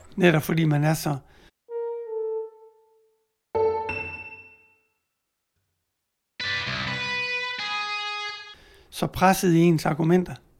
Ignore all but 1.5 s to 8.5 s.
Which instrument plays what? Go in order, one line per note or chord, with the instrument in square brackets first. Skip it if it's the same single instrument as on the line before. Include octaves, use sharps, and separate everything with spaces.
[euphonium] A#4
A4
[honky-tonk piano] A4
E7
[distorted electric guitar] B4 D5
C2
B4
G#4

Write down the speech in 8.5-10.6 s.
så presset i ens argumenter,